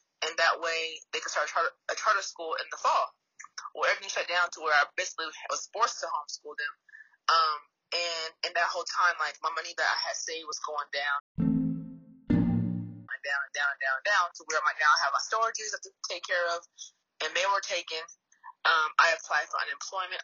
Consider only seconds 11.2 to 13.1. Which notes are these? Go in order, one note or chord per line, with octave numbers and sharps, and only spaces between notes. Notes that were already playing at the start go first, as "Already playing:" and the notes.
E3 A3 C4
A2 F3 A#3 D4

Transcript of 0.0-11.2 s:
and that way they can start a charter, a charter school in the fall. Well, everything shut down to where I basically was forced to homeschool them. Um, and in that whole time, like my money that I had saved was going down